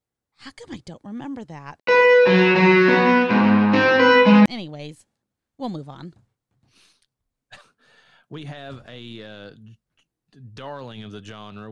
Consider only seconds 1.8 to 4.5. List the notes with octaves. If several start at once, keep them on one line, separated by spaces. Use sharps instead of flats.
B4
F#3
F#3
B3
G#2
C4
B4
G#3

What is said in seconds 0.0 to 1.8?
How come I don't remember that?